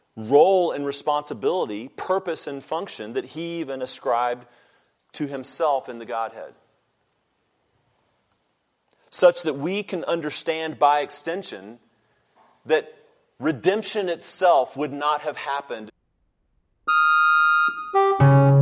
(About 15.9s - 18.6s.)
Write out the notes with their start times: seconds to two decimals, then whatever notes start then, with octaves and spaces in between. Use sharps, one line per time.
16.88 D#6 F6
17.94 G4
18.20 C#3 C#4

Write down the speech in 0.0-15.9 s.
role and responsibility, purpose and function that he even ascribed to himself in the Godhead. such that we can understand by extension that redemption itself would not have happened